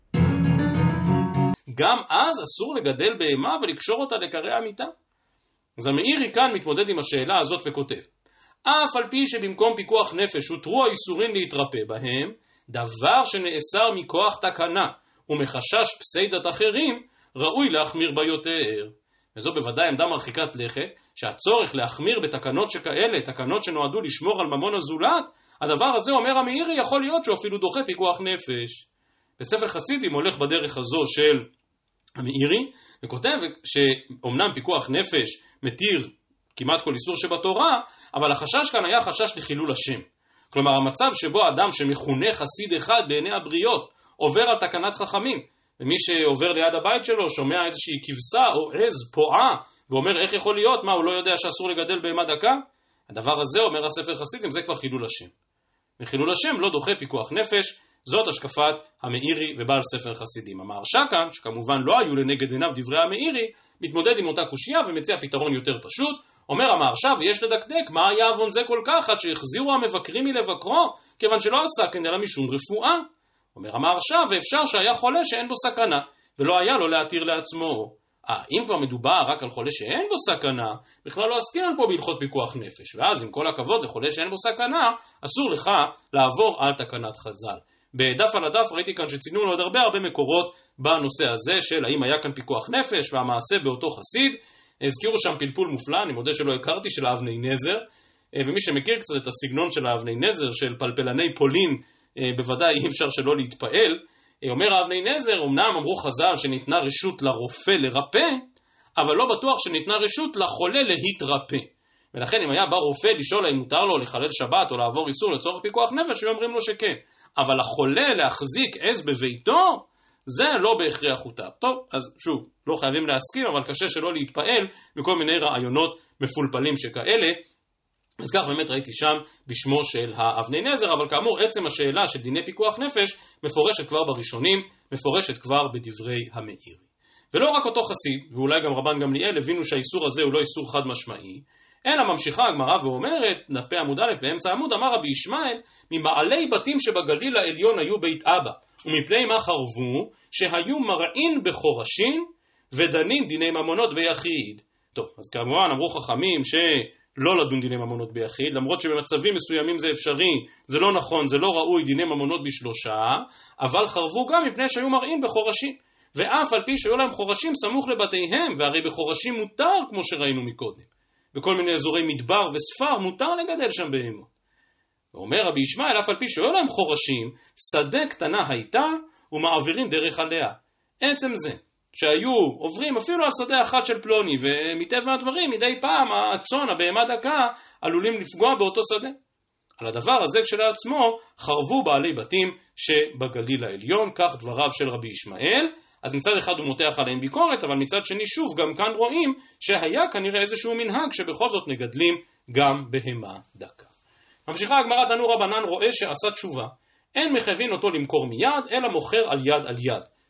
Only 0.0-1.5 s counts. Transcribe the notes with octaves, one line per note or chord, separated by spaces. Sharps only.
F2 C3 E3 C4
C#4
F2 C3 E3 C#4
D4
F2 C3 E3 D#4
E4
F#2 C#3 F#3
C#3 F#3